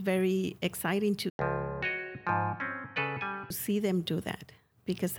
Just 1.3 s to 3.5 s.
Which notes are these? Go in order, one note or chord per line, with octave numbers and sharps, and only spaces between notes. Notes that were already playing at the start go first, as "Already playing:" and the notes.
C#2 F3
F#4 C#5 D#5
G#2 F3
C4 C#4
C#3 A4 B4 D5
G3 G#5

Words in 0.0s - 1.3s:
very exciting to